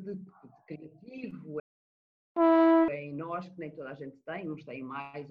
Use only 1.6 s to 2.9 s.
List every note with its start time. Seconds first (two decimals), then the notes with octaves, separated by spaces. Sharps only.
2.38 E4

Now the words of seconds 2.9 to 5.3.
em nós que nem toda a gente tem, uns têm mais